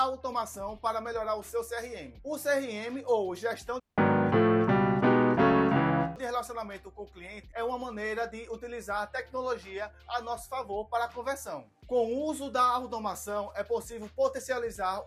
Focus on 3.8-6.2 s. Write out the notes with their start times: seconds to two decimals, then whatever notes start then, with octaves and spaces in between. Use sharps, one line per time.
3.98 G#2 D#3 F#3 B3 D4
4.32 A2 F3 A3
4.67 C#2 B2 G3
5.02 B2 G#3 B3 D#4 G4
5.37 C#2 C#3 F#3 A3 C#4
5.71 C#2 C#3 E3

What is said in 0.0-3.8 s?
automação para melhorar o seu CRM. O CRM ou gestão